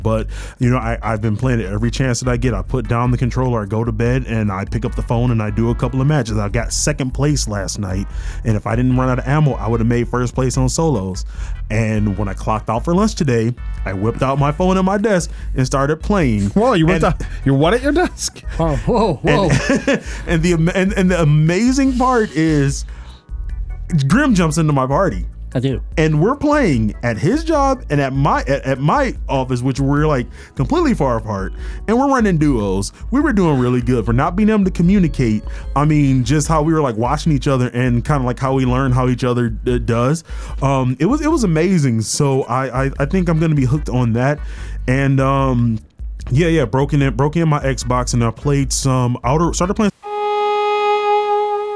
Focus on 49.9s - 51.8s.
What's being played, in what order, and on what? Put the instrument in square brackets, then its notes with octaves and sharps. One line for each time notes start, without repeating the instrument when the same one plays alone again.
[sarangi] G#4